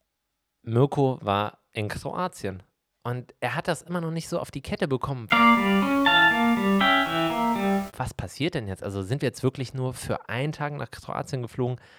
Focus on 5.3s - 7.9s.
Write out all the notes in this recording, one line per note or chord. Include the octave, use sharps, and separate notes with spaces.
A#3 D5 F5
G3
C#4
E3 F5 A5
A#3
G3
C#4 E5 G5
E3
A#3
G3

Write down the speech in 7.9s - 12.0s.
Was passiert denn jetzt? Also sind wir jetzt wirklich nur für einen Tag nach Kroatien geflogen?